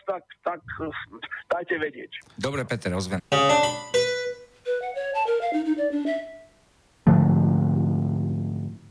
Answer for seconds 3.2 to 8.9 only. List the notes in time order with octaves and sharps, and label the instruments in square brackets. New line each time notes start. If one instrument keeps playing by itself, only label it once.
[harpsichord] C#3
D4
B5
B4
[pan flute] B4
F#5
C#5
A5
A#4
F5
D#4
D#4
D5
D4
E5
[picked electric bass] G#2 D3 F3 A3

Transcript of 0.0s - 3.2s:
tak, tak dajte vedieť. dobre Peter, ozvem